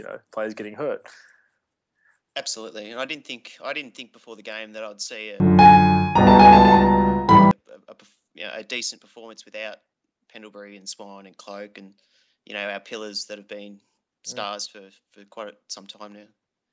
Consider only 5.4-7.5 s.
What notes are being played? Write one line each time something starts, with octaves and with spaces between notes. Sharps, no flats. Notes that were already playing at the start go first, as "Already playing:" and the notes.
Already playing: F#2 D3 F3
G#5
C#2 B2 G3 A#5
A5
G#5
A5
A5
A#5
A2 E3 G3 B5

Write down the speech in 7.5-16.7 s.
a, a, perf- you know, a decent performance without Pendlebury and Swan and Cloke and you know our pillars that have been stars for, for quite some time now.